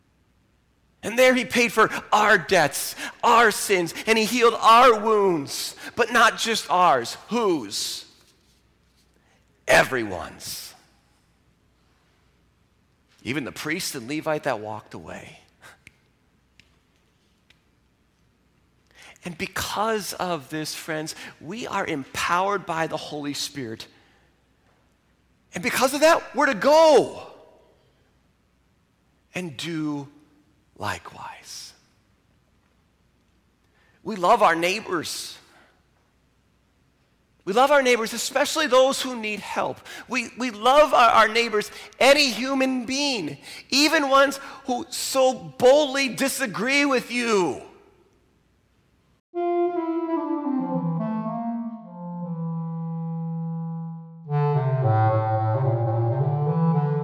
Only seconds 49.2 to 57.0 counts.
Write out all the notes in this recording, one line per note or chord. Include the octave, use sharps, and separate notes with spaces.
F4
F4
E4
E4
D4
D4
C4
F3
E3
A3
A#3
F3
E3
D3
C3
A2
A2
A2
C3
A#2
A2
A#2
C3
D3
E3
D3